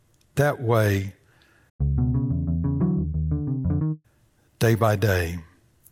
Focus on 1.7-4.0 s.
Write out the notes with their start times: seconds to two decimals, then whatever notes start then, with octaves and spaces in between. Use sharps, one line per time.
1.80 C#2
1.98 B2
2.14 C#3
2.30 E2
2.47 E2
2.64 C#3
2.80 D3 E3 F#3
2.97 D#2
3.14 D#2
3.31 D3
3.47 C3
3.65 F2
3.70 D3
3.81 D#3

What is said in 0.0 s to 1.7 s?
that way